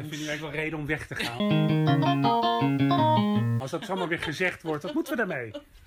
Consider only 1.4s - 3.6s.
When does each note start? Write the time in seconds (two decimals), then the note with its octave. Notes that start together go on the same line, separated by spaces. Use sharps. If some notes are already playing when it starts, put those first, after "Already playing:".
Already playing: G#3
1.51 D#3
1.69 D#3
1.87 C#3 F4
2.02 D#4
2.06 C#3 F4
2.24 A#3 G#4
2.43 A#3 F4
2.61 C#3
2.80 C#3
2.91 F4
2.98 A#2 D#4
3.17 G#3
3.35 A#2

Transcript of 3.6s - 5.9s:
Als dat allemaal weer gezegd wordt, wat moeten we daarmee?